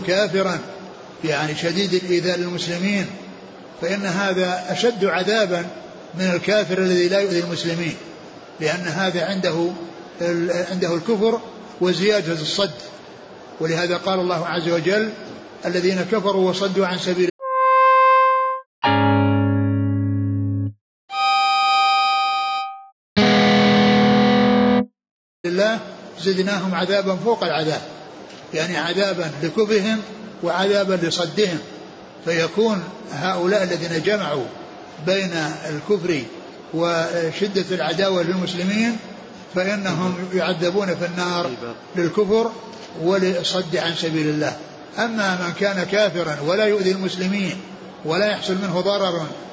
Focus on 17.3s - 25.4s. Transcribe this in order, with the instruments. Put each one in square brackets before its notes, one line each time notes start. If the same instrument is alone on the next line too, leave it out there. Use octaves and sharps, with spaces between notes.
[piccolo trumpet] C5
[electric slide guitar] G#2 C#4 G#4 D5 G#5 A#5
[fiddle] G5 D#6
[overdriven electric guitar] G#3 B3